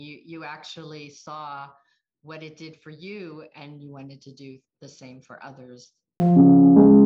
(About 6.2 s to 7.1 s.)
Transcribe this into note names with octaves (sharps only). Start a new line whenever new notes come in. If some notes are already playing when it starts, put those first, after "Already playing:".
Already playing: F3
C#3
G#3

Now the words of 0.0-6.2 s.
You you actually saw what it did for you and you wanted to do the same for others.